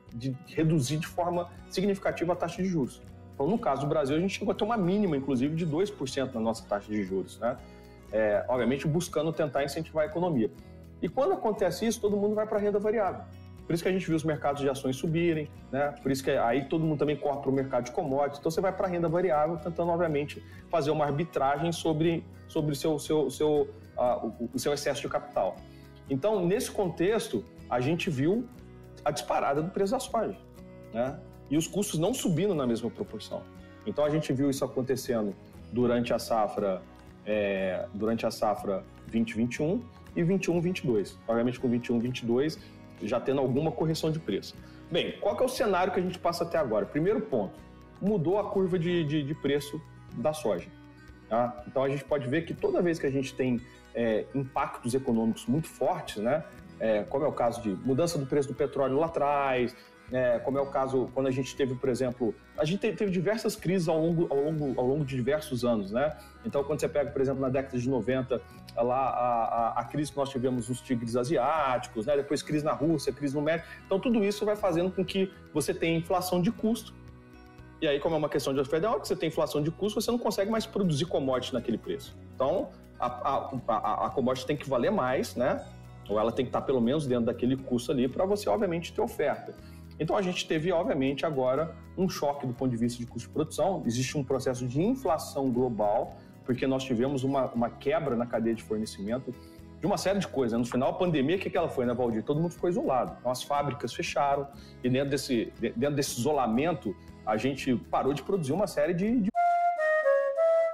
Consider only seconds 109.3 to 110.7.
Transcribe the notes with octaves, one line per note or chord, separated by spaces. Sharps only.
F5
D#5
C#5
E5